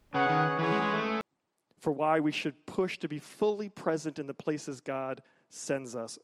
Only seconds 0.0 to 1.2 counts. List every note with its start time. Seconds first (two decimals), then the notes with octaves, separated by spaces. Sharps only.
0.14 C#3 C#4 G#4 B4 F#5
0.29 D#3
0.59 E3 C#4 G#4 B4
0.71 G#3
0.82 G#3
0.94 A3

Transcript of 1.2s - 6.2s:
for why we should push to be fully present in the places God sends us